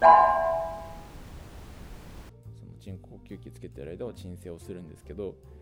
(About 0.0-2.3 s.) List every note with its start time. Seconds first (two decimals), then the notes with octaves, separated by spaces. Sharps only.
0.02 D5 E5 F#5 G#5 B5 C6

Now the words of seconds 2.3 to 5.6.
その人工呼吸器つけてる間は鎮静をするんですけど